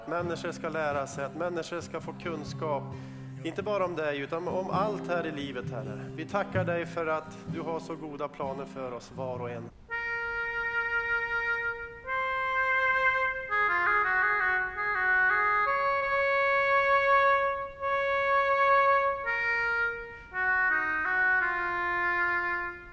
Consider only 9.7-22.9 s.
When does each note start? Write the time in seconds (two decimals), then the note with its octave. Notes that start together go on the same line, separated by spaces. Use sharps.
9.91 A#4
12.07 C5
13.51 G#4
13.69 F4
13.87 G#4
14.04 F#4
14.23 G#4
14.40 F#4
14.77 G#4
14.95 F#4
15.30 G#4
15.67 C#5
16.02 C#5
17.82 C#5
19.26 A#4
20.34 F#4
20.71 D#4
21.06 F#4
21.42 F4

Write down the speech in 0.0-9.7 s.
Att människor ska lära sig, att människor ska få kunskap inte bara om dig, utan om allt här i livet, Herre. Vi tackar dig för att du har så goda planer för oss, var och en,